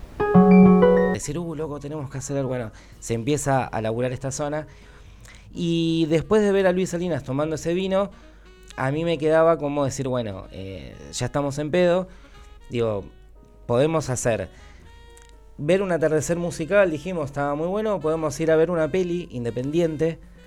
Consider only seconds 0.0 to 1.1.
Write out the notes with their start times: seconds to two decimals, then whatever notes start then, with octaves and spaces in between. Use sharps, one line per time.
0.20 G#4
0.34 F#3
0.51 D7
0.65 F#3
0.82 B4
0.97 A#6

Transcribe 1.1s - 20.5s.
decir, uh, loco, tenemos que hacer, bueno, se empieza a laburar esta zona. Y después de ver a Luis Salinas tomando ese vino, a mí me quedaba como decir, bueno, eh, ya estamos en pedo, digo, podemos hacer ver un atardecer musical, dijimos, estaba muy bueno, podemos ir a ver una peli independiente